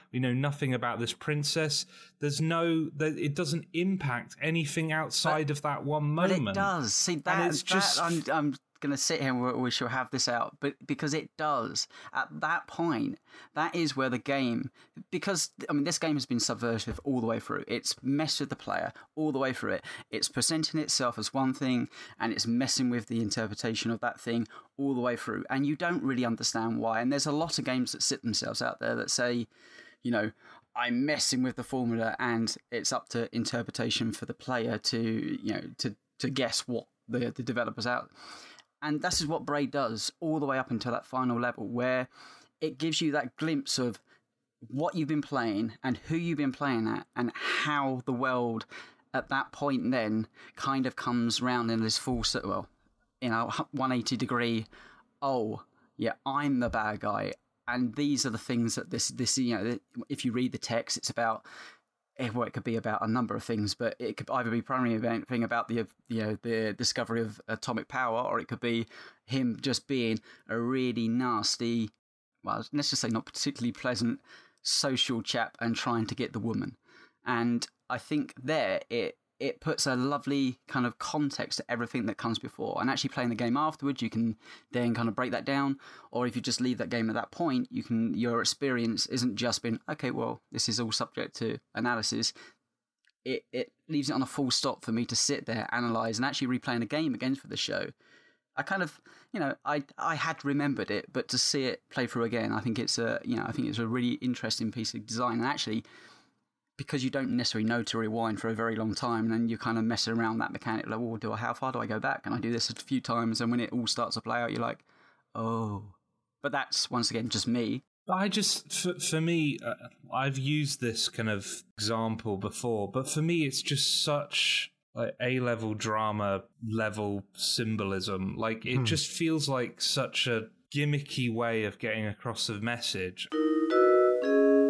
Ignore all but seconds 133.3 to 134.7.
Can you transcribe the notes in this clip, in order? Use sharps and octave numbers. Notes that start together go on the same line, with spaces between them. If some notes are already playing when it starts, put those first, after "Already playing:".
D#4 E4 A#4
F#4 B4 D#5 E6
C#4 G#4 D#5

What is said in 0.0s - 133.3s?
We know nothing about this princess. There's no, it doesn't impact anything outside but, of that one moment. But it does. See, that, it's just, I'm, I'm going to sit here and we shall have this out, but because it does. At that point, that is where the game, because I mean, this game has been subversive all the way through. It's messed with the player all the way through it. It's presenting itself as one thing, and it's messing with the interpretation of that thing all the way through, and you don't really understand why. And there's a lot of games that sit themselves out there that say, you know, I'm messing with the formula, and it's up to interpretation for the player to, you know, to to guess what the the developers out and this is what Braid does all the way up until that final level, where it gives you that glimpse of what you've been playing and who you've been playing at, and how the world at that point then kind of comes round in this full, well, you know, 180 degree. Oh, yeah, I'm the bad guy, and these are the things that this this you know, if you read the text, it's about Eh, well, it could be about a number of things, but it could either be primarily about the you know the discovery of atomic power, or it could be him just being a really nasty, well, let's just say not particularly pleasant social chap and trying to get the woman. And I think there it it puts a lovely kind of context to everything that comes before. And actually playing the game afterwards, you can then kind of break that down. Or if you just leave that game at that point, you can your experience isn't just been okay. Well, this is all subject to analysis. It it leaves it on a full stop for me to sit there, analyze, and actually replaying the game again for the show. I kind of, you know, I I had remembered it, but to see it play through again, I think it's a, you know, I think it's a really interesting piece of design. And actually, because you don't necessarily know to rewind for a very long time, and then you kind of messing around that mechanic. Like, well, do I, how far do I go back? And I do this a few times, and when it all starts to play out, you're like, oh. But that's once again just me. I just, for, for me, uh, I've used this kind of example before, but for me, it's just such like A level drama level symbolism. Like it hmm. just feels like such a gimmicky way of getting across the message.